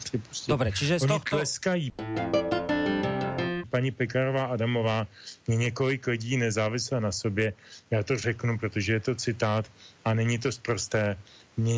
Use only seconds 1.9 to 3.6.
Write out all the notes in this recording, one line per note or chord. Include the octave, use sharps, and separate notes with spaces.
A2
F2 F5
F2 D5
F2 F4
F2 D4
G3
C3
F2
F3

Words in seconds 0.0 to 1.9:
připustit. Dobre, čiže Oni tohto... tleskají,